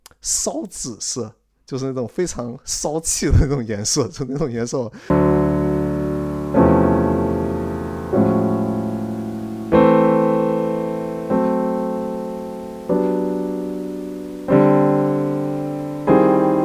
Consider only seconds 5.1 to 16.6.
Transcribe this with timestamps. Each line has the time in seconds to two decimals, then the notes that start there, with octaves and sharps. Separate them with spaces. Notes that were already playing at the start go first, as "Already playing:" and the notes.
Already playing: D2 D3 F#3
6.54 E2 C3 F3 A3 C#4
8.13 A2 F3 G#3 C#4 F#4
9.72 E3 A3 C4
11.30 F#3 A3 C4
12.89 F#3 B3 D4 G4
14.48 D3 G3 C4
16.07 D#3 G3 C4 E4 G#4